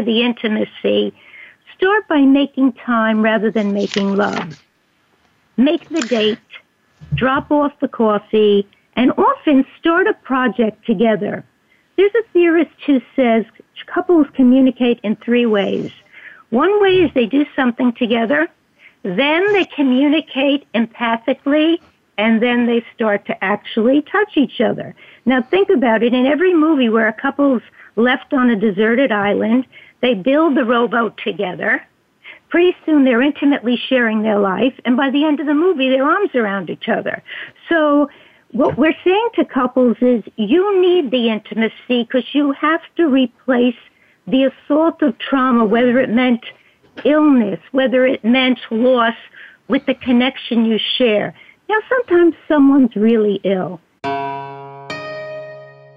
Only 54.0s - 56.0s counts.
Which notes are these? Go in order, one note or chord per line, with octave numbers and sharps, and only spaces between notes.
C#3
D#5